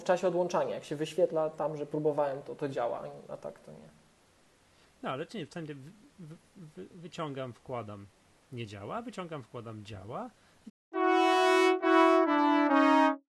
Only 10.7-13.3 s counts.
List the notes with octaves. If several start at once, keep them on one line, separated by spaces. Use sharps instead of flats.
E4 F#4
E4 F#4
D4 E4
C#4 D#4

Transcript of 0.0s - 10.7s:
czasie odłączania, jak się wyświetla tam, że próbowałem, to to działa, a tak to nie. No ale nie, wtedy wy, wy, wy, wyciągam, wkładam, nie działa, wyciągam, wkładam, działa. I